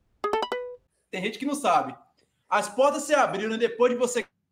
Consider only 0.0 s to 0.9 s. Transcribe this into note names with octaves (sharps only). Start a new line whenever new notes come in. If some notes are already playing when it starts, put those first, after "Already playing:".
G#4
A4
B5
B4